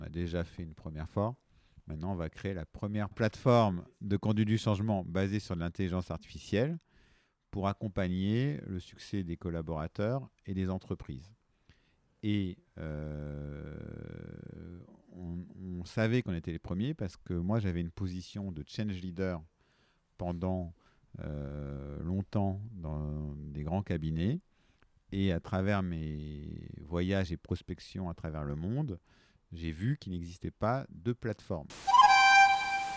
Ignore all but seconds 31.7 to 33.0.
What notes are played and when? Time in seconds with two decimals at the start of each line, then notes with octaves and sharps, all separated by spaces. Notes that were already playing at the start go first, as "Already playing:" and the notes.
31.87 G5
31.92 B5
31.97 C6
32.02 G#5
32.07 G5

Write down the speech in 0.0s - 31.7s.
a déjà fait une première fois. Maintenant, on va créer la première plateforme de conduite du changement basée sur l'intelligence artificielle pour accompagner le succès des collaborateurs et des entreprises. Et euh, on, on savait qu'on était les premiers parce que moi, j'avais une position de change leader pendant euh, longtemps dans des grands cabinets. Et à travers mes voyages et prospections à travers le monde, j'ai vu qu'il n'existait pas de plateforme.